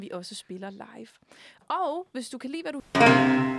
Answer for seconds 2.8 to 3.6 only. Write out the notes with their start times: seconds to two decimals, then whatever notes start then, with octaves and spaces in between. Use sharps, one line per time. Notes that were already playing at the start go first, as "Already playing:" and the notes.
2.95 F#2
3.00 A#3
3.06 C3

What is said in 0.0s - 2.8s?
vi også spiller live. Og hvis du kan lide, hvad du